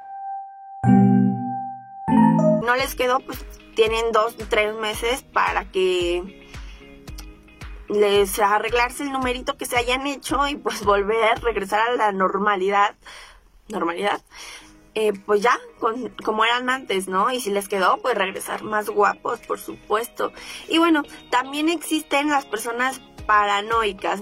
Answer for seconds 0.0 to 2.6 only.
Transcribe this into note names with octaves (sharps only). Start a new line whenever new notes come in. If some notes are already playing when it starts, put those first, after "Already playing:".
Already playing: G5
B2 G3 B3 G5
E3 A3 C4 A5
A#5
A5
D#5